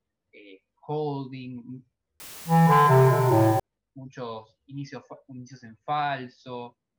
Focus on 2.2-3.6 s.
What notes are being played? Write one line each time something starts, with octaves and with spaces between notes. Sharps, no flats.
E3
D3
C3
B2
A2